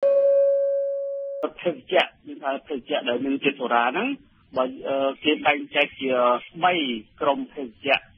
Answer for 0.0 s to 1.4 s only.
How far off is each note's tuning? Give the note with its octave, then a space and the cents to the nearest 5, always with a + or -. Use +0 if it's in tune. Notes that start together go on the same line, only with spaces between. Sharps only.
C#5 +5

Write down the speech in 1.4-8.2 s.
ភេសជ្ជៈយើងហៅភេសជ្ជៈដែលមានជាតិសូរ៉ាហ្នឹងបើគេបែងចែកជា 3ក្រុមភេសជ្ជៈ